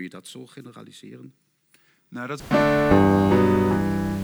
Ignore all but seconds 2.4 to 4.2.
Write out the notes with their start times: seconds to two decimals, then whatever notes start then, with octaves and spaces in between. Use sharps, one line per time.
2.51 D3 A3 D4
2.91 E2 G2
3.31 B2 F#3 B3
3.71 E3